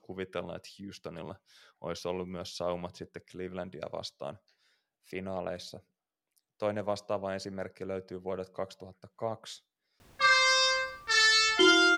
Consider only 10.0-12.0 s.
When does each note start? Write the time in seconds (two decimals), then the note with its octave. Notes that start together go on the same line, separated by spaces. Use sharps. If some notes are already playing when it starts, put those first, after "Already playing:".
10.21 C5 D6
11.10 A4
11.59 E4 F#4 F5 G7